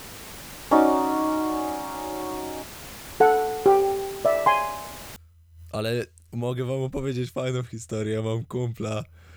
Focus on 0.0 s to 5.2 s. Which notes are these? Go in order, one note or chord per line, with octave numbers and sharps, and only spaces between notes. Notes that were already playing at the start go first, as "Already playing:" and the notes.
C#4 D#4 F#4 D5
A4 F#5
G4
D5 E5
G#5 C6